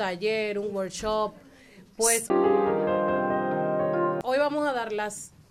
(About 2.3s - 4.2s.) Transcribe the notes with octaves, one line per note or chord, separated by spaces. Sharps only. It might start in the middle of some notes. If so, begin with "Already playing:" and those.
Already playing: G2 F3 C#4 D#4 F4 G4
G#4
D#3 A#4
C5
C3 C5
D#5
D#3
C#5
F4